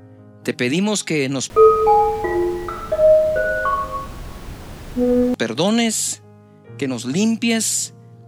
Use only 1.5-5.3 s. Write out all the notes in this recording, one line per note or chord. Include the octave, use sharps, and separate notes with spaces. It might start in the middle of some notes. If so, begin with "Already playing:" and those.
A4
G#5
F4
E6
D#5
C5
C#6
B3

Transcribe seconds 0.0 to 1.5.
Te pedimos que nos